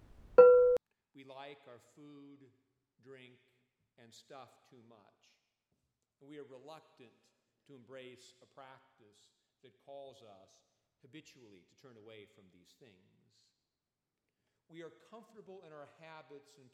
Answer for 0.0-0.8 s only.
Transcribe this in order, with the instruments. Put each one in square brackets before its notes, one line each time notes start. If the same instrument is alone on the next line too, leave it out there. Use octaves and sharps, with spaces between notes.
[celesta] B4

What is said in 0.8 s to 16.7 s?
We like our food, drink, and stuff too much. And we are reluctant to embrace a practice that calls us habitually to turn away from these things. We are comfortable in our habits and